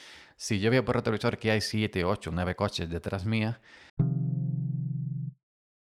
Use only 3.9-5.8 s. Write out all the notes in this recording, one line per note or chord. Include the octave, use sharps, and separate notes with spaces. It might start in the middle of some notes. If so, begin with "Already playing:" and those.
C3 D#3 F3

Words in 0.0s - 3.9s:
si yo veo por el retrovisor que hay 7, 8, 9 coches detrás mía,